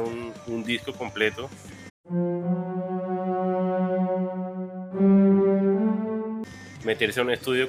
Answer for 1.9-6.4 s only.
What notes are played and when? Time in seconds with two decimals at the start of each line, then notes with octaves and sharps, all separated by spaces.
2.06 F3
2.48 F#3
4.95 G3
5.35 G3
5.76 A3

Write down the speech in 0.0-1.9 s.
un, un disco completo